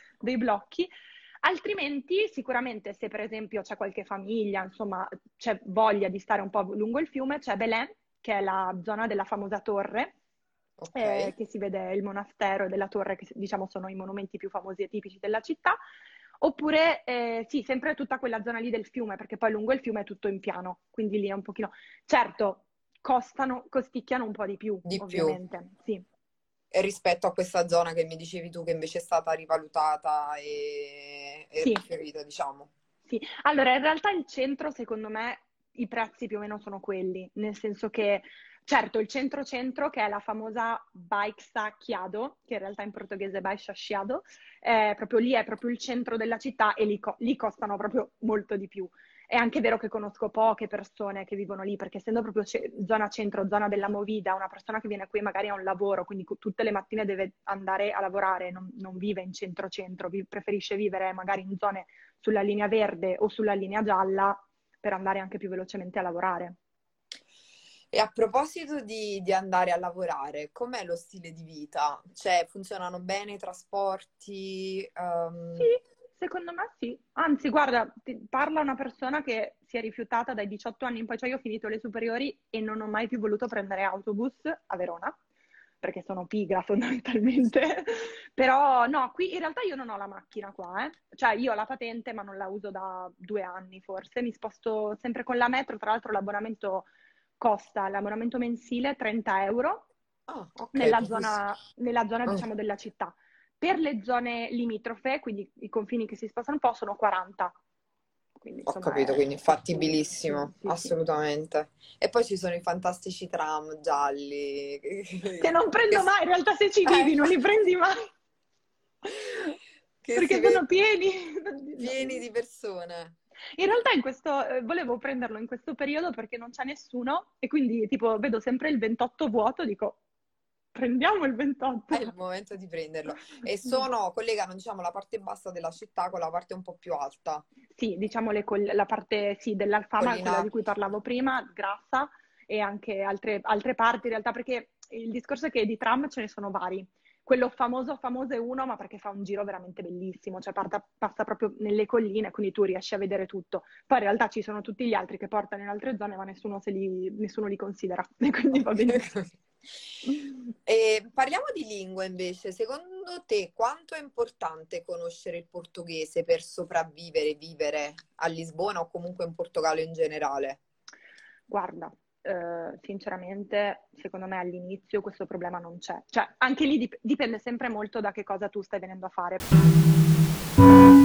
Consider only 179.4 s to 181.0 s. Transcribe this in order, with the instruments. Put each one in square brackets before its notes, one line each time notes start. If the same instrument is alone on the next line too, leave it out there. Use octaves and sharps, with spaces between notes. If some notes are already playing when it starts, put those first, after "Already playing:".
[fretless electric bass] D#3 E3 G3
[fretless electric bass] G2 C3 F#3 [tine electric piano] C#4 [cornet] B4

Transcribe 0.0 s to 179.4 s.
dei blocchi. Altrimenti, sicuramente, se per esempio c'è qualche famiglia, insomma, c'è voglia di stare un po' lungo il fiume, c'è Belém, che è la zona della famosa torre, okay. eh, che si vede il monastero della torre, che diciamo sono i monumenti più famosi e tipici della città. Oppure, eh, sì, sempre tutta quella zona lì del fiume, perché poi lungo il fiume è tutto in piano, quindi lì è un pochino... Certo, costano, costicchiano un po' di più, di ovviamente, più. sì. E rispetto a questa zona che mi dicevi tu, che invece è stata rivalutata e, e sì. riferita, diciamo. Sì, allora in realtà il centro, secondo me, i prezzi più o meno sono quelli, nel senso che Certo, il centro-centro, che è la famosa Baixa Chiado, che in realtà in portoghese è Baixa Chiado, proprio lì è proprio il centro della città e lì, co- lì, costano proprio molto di più. È anche vero che conosco poche persone che vivono lì, perché essendo proprio ce- zona centro, zona della movida, una persona che viene qui magari ha un lavoro, quindi tutte le mattine deve andare a lavorare, non, non vive in centro-centro, vi- preferisce vivere magari in zone sulla linea verde o sulla linea gialla per andare anche più velocemente a lavorare. E a proposito di, di, andare a lavorare, com'è lo stile di vita? Cioè, funzionano bene i trasporti? Um... Sì, secondo me sì. Anzi, guarda, parla una persona che si è rifiutata dai 18 anni in poi, cioè io ho finito le superiori e non ho mai più voluto prendere autobus a Verona, perché sono pigra fondamentalmente. Però no, qui in realtà io non ho la macchina qua, eh. Cioè io ho la patente ma non la uso da due anni forse, mi sposto sempre con la metro, tra l'altro l'abbonamento costa l'abbonamento mensile 30 euro oh, okay, nella, zona, nella zona, oh. diciamo, della città. Per le zone limitrofe, quindi i confini che si spostano un po', sono 40. Quindi, insomma, Ho capito, è... quindi fattibilissimo, sì, sì, assolutamente. Sì. E poi ci sono i fantastici tram gialli. Che non prendo mai, in realtà se ci vivi eh. non li prendi mai. Che Perché sono pieni. Pieni di persone. In realtà in questo, eh, volevo prenderlo in questo periodo perché non c'è nessuno e quindi tipo vedo sempre il 28 vuoto, dico prendiamo il 28. È il momento di prenderlo. E sono, collegano diciamo la parte bassa della città con la parte un po' più alta. Sì, diciamo le, la parte sì, dell'Alfama, Collina. quella di cui parlavo prima, Grassa e anche altre, altre parti in realtà perché il discorso è che di tram ce ne sono vari quello famoso famoso è uno, ma perché fa un giro veramente bellissimo, cioè parta, passa proprio nelle colline, quindi tu riesci a vedere tutto. Poi in realtà ci sono tutti gli altri che portano in altre zone, ma nessuno, li, nessuno li considera, e quindi va bene. e parliamo di lingua invece, secondo te quanto è importante conoscere il portoghese per sopravvivere, vivere a Lisbona o comunque in Portogallo in generale? Guarda, eh, sinceramente, secondo me all'inizio questo problema non c'è. Cioè, anche lì dip- dipende sempre molto da che cosa tu stai venendo a fare,